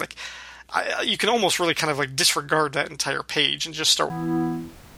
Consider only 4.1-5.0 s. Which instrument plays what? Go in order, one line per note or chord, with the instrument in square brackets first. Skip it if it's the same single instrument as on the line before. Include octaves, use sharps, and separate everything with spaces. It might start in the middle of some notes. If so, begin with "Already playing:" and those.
Already playing: [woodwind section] E3 B3 E4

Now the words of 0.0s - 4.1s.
Like I, you can almost really kind of like disregard that entire page and just start